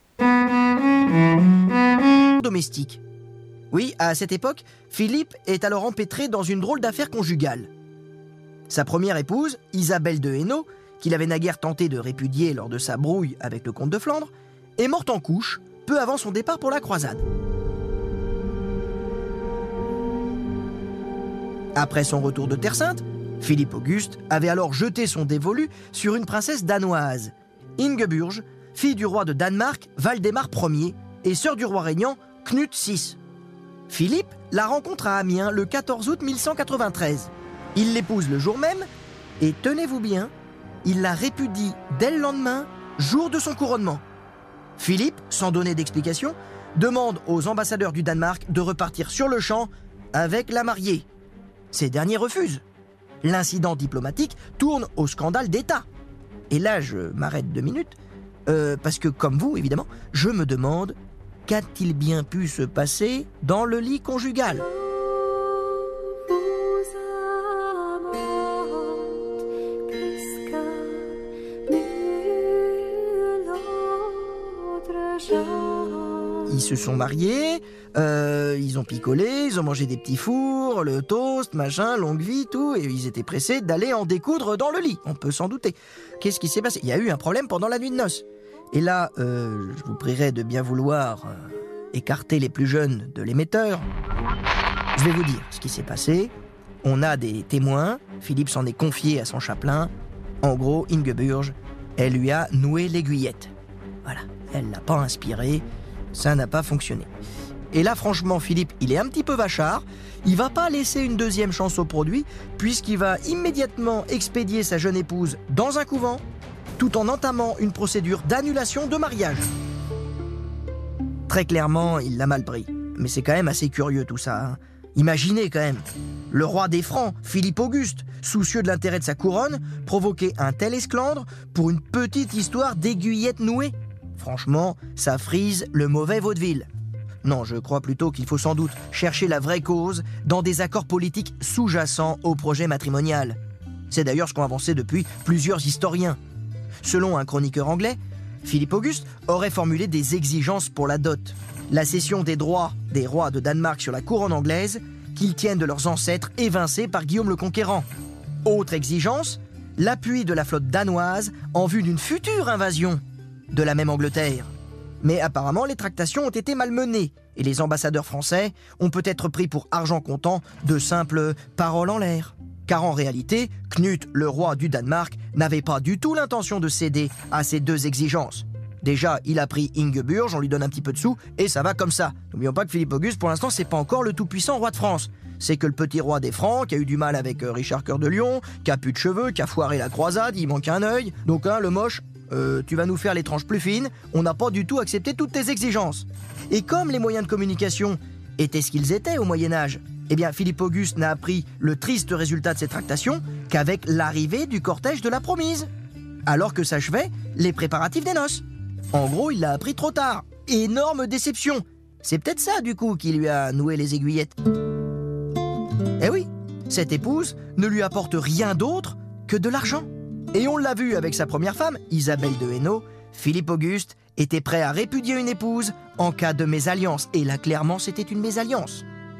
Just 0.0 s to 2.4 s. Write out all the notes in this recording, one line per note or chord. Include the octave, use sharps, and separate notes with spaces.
B3
B3
C#4
E3
F#3
B3
C#4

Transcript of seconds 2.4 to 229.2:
domestiques. Oui, à cette époque, Philippe est alors empêtré dans une drôle d'affaire conjugale. Sa première épouse, Isabelle de Hainaut, qu'il avait naguère tenté de répudier lors de sa brouille avec le comte de Flandre, est morte en couche peu avant son départ pour la croisade. Après son retour de Terre Sainte, Philippe Auguste avait alors jeté son dévolu sur une princesse danoise, Ingeburge, fille du roi de Danemark, Valdemar Ier, et sœur du roi régnant, Knut VI. Philippe la rencontre à Amiens le 14 août 1193. Il l'épouse le jour même, et tenez-vous bien, il la répudie dès le lendemain, jour de son couronnement. Philippe, sans donner d'explication, demande aux ambassadeurs du Danemark de repartir sur le champ avec la mariée. Ces derniers refusent. L'incident diplomatique tourne au scandale d'État. Et là, je m'arrête deux minutes, euh, parce que comme vous, évidemment, je me demande qu'a-t-il bien pu se passer dans le lit conjugal? Ils se sont mariés, euh, ils ont picolé, ils ont mangé des petits fours, le toast, machin, longue vie, tout, et ils étaient pressés d'aller en découdre dans le lit, on peut s'en douter. Qu'est-ce qui s'est passé? Il y a eu un problème pendant la nuit de noces. Et là, euh, je vous prierai de bien vouloir euh, écarter les plus jeunes de l'émetteur. Je vais vous dire ce qui s'est passé. On a des témoins, Philippe s'en est confié à son chapelain. En gros, Ingeburge, elle lui a noué l'aiguillette. Voilà, elle l'a pas inspiré, Ça n'a pas fonctionné. Et là, franchement, Philippe, il est un petit peu vachard. Il va pas laisser une deuxième chance au produit, puisqu'il va immédiatement expédier sa jeune épouse dans un couvent, tout en entamant une procédure d'annulation de mariage. Très clairement, il l'a mal pris. Mais c'est quand même assez curieux tout ça. hein. Imaginez quand même. Le roi des Francs, Philippe Auguste, soucieux de l'intérêt de sa couronne, provoquer un tel esclandre pour une petite histoire d'aiguillette nouée. Franchement, ça frise le mauvais vaudeville. Non, je crois plutôt qu'il faut sans doute chercher la vraie cause dans des accords politiques sous-jacents au projet matrimonial. C'est d'ailleurs ce qu'ont avancé depuis plusieurs historiens. Selon un chroniqueur anglais, Philippe Auguste aurait formulé des exigences pour la dot. La cession des droits des rois de Danemark sur la couronne anglaise qu'ils tiennent de leurs ancêtres évincés par Guillaume le Conquérant. Autre exigence, l'appui de la flotte danoise en vue d'une future invasion de la même Angleterre. Mais apparemment, les tractations ont été malmenées et les ambassadeurs français ont peut-être pris pour argent comptant de simples paroles en l'air. Car en réalité, Knut, le roi du Danemark, n'avait pas du tout l'intention de céder à ces deux exigences. Déjà, il a pris Ingeburg, on lui donne un petit peu de sous, et ça va comme ça. N'oublions pas que Philippe Auguste, pour l'instant, c'est pas encore le tout-puissant roi de France. C'est que le petit roi des Francs, qui a eu du mal avec euh, Richard Cœur de Lion, qui a plus de cheveux, qui a foiré la croisade, il manque un œil. Donc, hein, le moche, euh, tu vas nous faire les tranches plus fines, on n'a pas du tout accepté toutes tes exigences. Et comme les moyens de communication étaient ce qu'ils étaient au Moyen-Âge, eh bien, Philippe Auguste n'a appris le triste résultat de ces tractations qu'avec l'arrivée du cortège de la promise, alors que s'achevaient les préparatifs des noces. En gros, il l'a appris trop tard. Énorme déception. C'est peut-être ça, du coup, qui lui a noué les aiguillettes. Eh oui, cette épouse ne lui apporte rien d'autre que de l'argent. Et on l'a vu avec sa première femme, Isabelle de Hainaut, Philippe Auguste était prêt à répudier une épouse en cas de mésalliance. Et là, clairement, c'était une mésalliance.